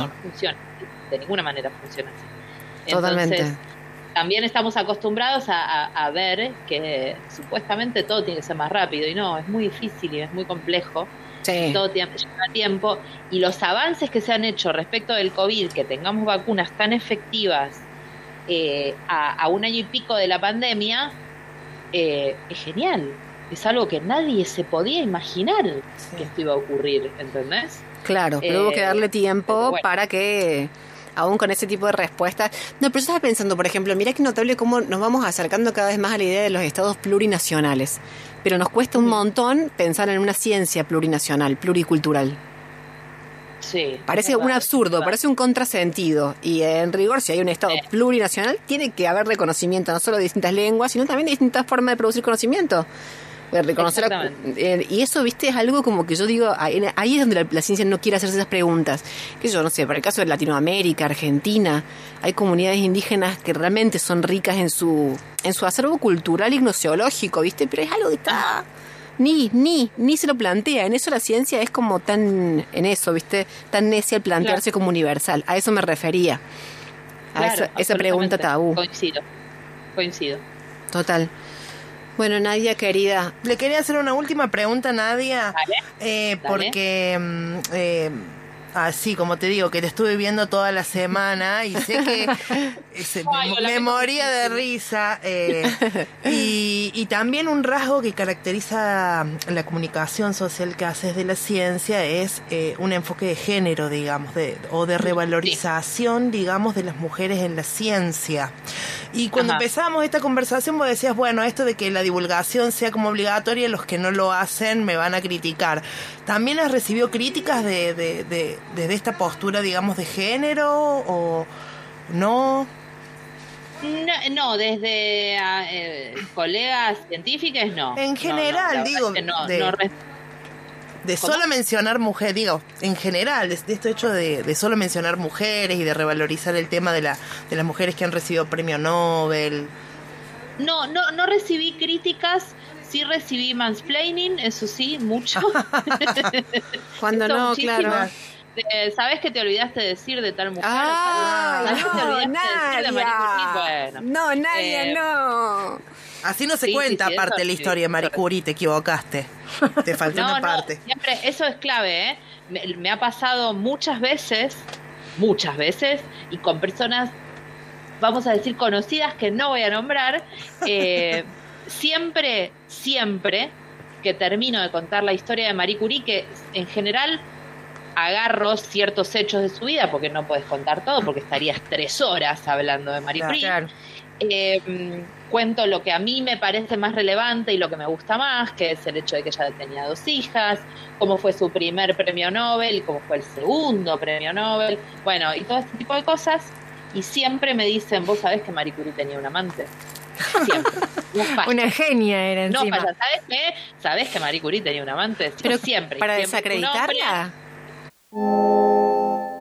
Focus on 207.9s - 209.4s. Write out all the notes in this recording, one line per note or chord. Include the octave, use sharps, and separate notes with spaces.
F2 G#3 C4 A5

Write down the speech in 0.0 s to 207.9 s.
No, no funciona, de ninguna manera funciona así. Totalmente. Entonces, también estamos acostumbrados a, a- a ver que supuestamente todo tiene que ser más rápido y no, es muy difícil y es muy complejo, Sí. todo lleva tiempo y los avances que se han hecho respecto del COVID, que tengamos vacunas tan efectivas eh, a, a un año y pico de la pandemia, eh, es genial. Es algo que nadie se podía imaginar Sí. que esto iba a ocurrir, ¿entendés? Claro, pero hubo que Eh, darle tiempo bueno. para que, aún con ese tipo de respuestas. No, pero yo estaba pensando, por ejemplo, mira qué notable cómo nos vamos acercando cada vez más a la idea de los estados plurinacionales. Pero nos cuesta un montón pensar en una ciencia plurinacional, pluricultural. Sí. Parece un absurdo, parece un contrasentido. Y en rigor, si hay un estado plurinacional, tiene que haber reconocimiento no solo de distintas lenguas, sino también de distintas formas de producir conocimiento. De reconocer eh, y eso, viste, es algo como que yo digo, ahí, ahí es donde la, la ciencia no quiere hacerse esas preguntas. Que yo no sé, por el caso de Latinoamérica, Argentina, hay comunidades indígenas que realmente son ricas en su, en su acervo cultural y gnoseológico, viste, pero es algo que está ni, ni, ni se lo plantea. En eso la ciencia es como tan, en eso, viste, tan necia al plantearse como universal. A eso me refería. A Claro, esa, esa pregunta tabú. Coincido. Coincido. Total. Bueno, Nadia, querida, Le quería hacer una última pregunta, Nadia, Dale. eh, Dale. porque mm, eh, así como te digo, que te estuve viendo toda la semana y sé que se- Ay, me, moría de risa. eh, y, y también un rasgo que caracteriza la comunicación social que haces de la ciencia es eh, un enfoque de género, digamos, de, o de revalorización, digamos, de las mujeres en la ciencia. Y cuando Ajá. empezamos esta conversación vos decías, bueno, esto de que la divulgación sea como obligatoria, los que no lo hacen me van a criticar. ¿También has recibido críticas de, de, de- desde esta postura, digamos, de género o no? No, no, desde ah, eh, colegas científicos no. En general, no, digo, es que no, de- solo mencionar mujer, digo, en general, de, de esto hecho de, de solo mencionar mujeres y de revalorizar el tema de, la, de las mujeres que han recibido premio Nobel. no, no, no recibí críticas, sí recibí mansplaining, eso sí, mucho. cuando no, muchísimo. claro. De, ¿Sabes que te olvidaste de decir de tal mujer? Ah, ¿Sabes que te no, olvidaste de decir de Marie Nadia. Curie? Bueno, No, Nadia, Eh, no. Así no se Sí, cuenta sí, aparte la sí. historia de Marie Curie, te equivocaste. Te faltó No, una no, parte. siempre, eso es clave, ¿eh? Me, me ha pasado muchas veces, muchas veces, y con personas, vamos a decir, conocidas que no voy a nombrar, eh, siempre, siempre que termino de contar la historia de Marie Curie, que en general agarro ciertos hechos de su vida, porque no puedes contar todo, porque estarías tres horas hablando de Marie Claro. Eh, mm, cuento lo que a mí me parece más relevante y lo que me gusta más, que es el hecho de que ella tenía dos hijas, cómo fue su primer premio Nobel, cómo fue el segundo premio Nobel, bueno, y todo este tipo de cosas. Y siempre me dicen, vos sabés que Marie Curie tenía un amante. Siempre. No. Una genia era No encima. falla. ¿Sabés qué? ¿Sabés que Marie Curie tenía un amante? Pero siempre. para siempre. Desacreditarla